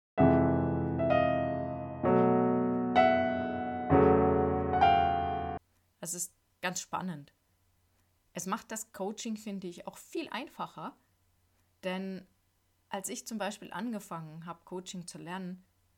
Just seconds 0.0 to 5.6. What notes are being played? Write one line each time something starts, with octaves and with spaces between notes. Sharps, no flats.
F2 C3 E3 G#3 E5 F#5
E5
D#5 F5
B2 F#3 A3
E5 F#5
E2 C#3 F#3 A3
F#5
F5 G5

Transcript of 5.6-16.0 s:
Es ist ganz spannend. Es macht das Coaching, finde ich, auch viel einfacher, denn als ich zum Beispiel angefangen habe, Coaching zu lernen,